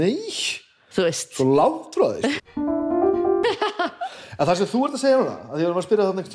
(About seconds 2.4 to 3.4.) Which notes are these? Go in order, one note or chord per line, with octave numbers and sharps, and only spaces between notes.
D4
E4
E4
F4
G4
F4
G4